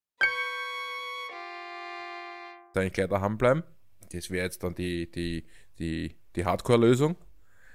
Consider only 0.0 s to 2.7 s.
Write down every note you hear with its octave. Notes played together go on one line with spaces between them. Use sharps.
B4 C#6 G6 C#7
F4 G4